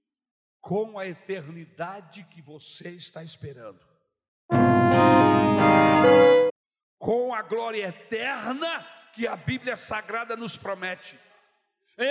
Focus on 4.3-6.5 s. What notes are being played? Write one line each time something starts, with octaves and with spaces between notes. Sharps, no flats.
C2 G#2 B2 F4
C4 D#4
G#3
D#3 G3 F5
C#4 B4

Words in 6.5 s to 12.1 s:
com a glória eterna que a Bíblia Sagrada nos promete. Em